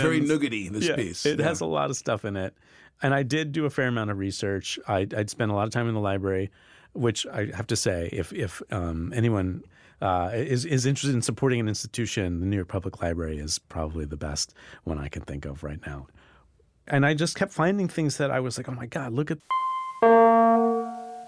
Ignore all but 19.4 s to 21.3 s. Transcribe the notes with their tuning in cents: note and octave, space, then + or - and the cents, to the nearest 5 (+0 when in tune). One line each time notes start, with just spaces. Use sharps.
C6 -10
A#3 -35
F#5 -30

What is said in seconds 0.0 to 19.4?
very nuggety, this Yeah, piece. It Yeah. has a lot of stuff in it. And I did do a fair amount of research. I'd, I'd spent a lot of time in the library, which I have to say, if, if um, anyone uh, is, is interested in supporting an institution, the New York Public Library is probably the best one I can think of right now. And I just kept finding things that I was like, oh my God, look at